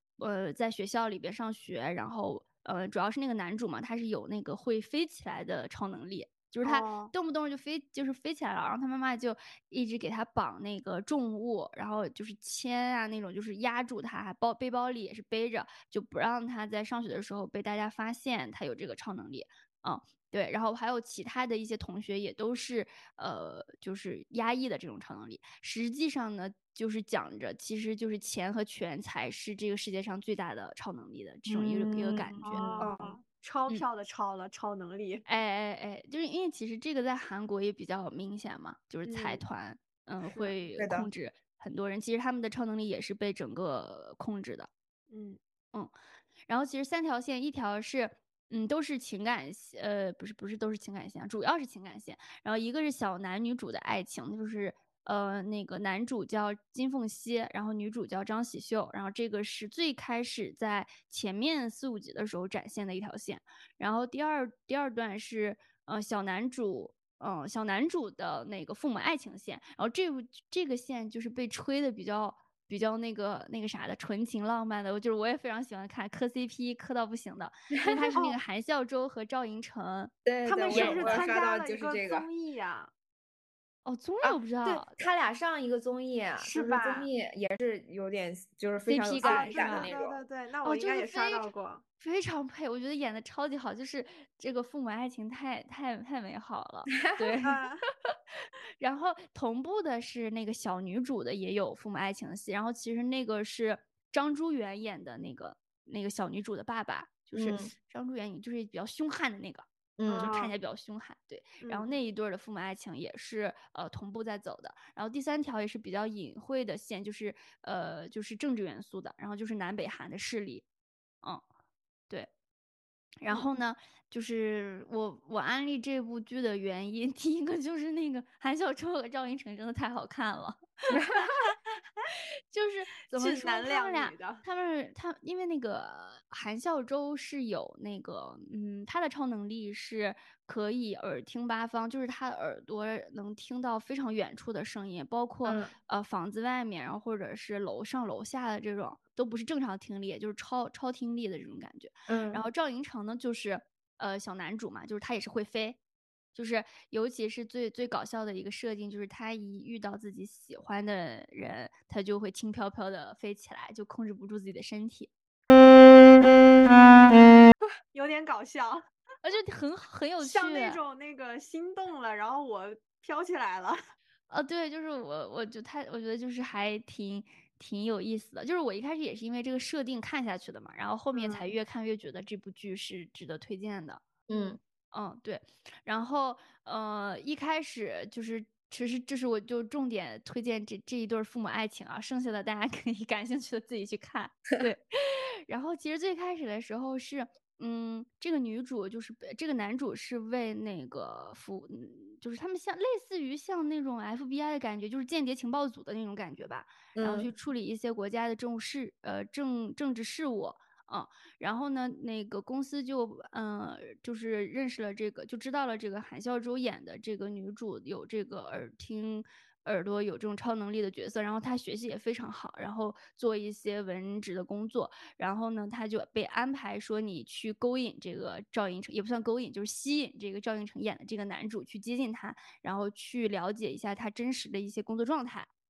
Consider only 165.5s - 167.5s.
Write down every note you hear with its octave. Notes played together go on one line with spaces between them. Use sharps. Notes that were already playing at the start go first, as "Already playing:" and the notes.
Already playing: C4
C4
B3
A#3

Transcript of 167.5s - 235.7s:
有点搞笑，而且很很有趣。像那种那个心动了，然后我飘起来了。呃， 对，就是我，我就他，我觉得就是还挺挺有意思的。就是我一开始也是因为这个设定看下去的嘛，然后后面才嗯越看越觉得这部剧是值得推荐的。嗯嗯，对，然后呃，一开始就是，其实这是我就重点推荐这这一对儿父母爱情啊，剩下的大家 可以感兴趣的自己去看。对，然后其实最开始的时候是，嗯，这个女主就是这个男主是为那个服，嗯，就是他们像类似于像那种 FBI 的感觉，就是间谍情报组的那种感觉吧，然后去嗯处理一些国家的政务事，呃，政政治事务。嗯，然后呢，那个公司就嗯、呃，就是认识了这个，就知道了这个韩孝周演的这个女主有这个耳听耳朵有这种超能力的角色，然后他学习也非常好，然后做一些文职的工作，然后呢，他就被安排说你去勾引这个赵寅成，也不算勾引，就是吸引这个赵寅成演的这个男主去接近他，然后去了解一下他真实的一些工作状态。